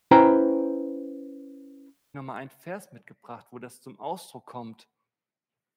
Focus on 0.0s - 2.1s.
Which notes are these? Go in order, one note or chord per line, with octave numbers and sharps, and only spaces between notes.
C#4 E4 B4 C5 G5 A#5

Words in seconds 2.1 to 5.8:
nochmal einen Vers mitgebracht, wo das zum Ausdruck kommt,